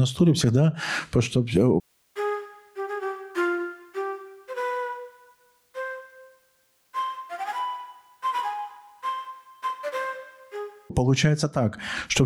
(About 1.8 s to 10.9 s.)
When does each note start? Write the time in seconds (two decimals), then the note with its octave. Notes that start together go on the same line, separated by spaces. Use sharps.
2.16 G#4
2.76 G4
2.88 G#4
3.01 G4
3.35 F4
3.95 G4
4.48 C5
4.55 B4
5.75 C5
6.94 C6
7.30 F5
7.39 G5
7.46 G#5
7.54 B5
8.23 C6
8.33 B5
8.44 G#5
9.03 C6
9.63 C6
9.83 D5
9.92 C5
10.52 G#4